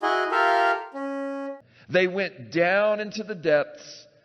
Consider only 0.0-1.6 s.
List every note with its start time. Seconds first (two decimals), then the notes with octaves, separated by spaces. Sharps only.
0.03 E4 F#4 G#4 D#5 G#5
0.31 F4 G4 A4 A#4 E5 F5
0.94 C#4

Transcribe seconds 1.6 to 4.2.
They went down into the depths